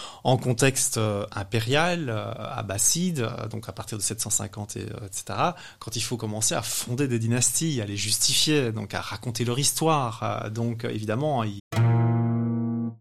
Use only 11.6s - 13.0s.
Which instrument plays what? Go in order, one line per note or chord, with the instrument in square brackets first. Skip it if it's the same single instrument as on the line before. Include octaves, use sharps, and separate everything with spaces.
[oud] A#2 E3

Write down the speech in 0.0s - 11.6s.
en contexte euh, impérial, euh, abbasside, euh, donc à partir de 750 et, etc. Quand il faut commencer à fonder des dynasties, à les justifier, donc à raconter leur histoire, donc évidemment,